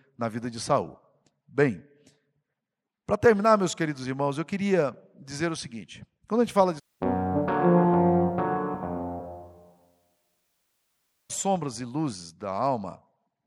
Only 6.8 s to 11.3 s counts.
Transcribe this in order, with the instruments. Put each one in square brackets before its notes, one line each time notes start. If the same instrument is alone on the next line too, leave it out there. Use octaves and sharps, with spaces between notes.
[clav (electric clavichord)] F#2 [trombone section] B2
[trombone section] D3
[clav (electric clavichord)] D3 F#3 A#3
[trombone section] F3
[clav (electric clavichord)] F#2
D3 F#3 A#3
F2